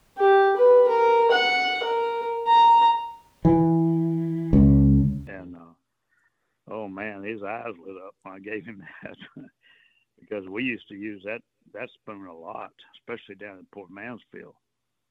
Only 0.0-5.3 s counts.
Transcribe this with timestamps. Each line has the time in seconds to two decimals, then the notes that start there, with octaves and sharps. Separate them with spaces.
0.18 G4
0.56 B4
0.88 A#4
1.31 F#5
1.84 A#4
2.47 A#5
3.45 E3
4.53 C#2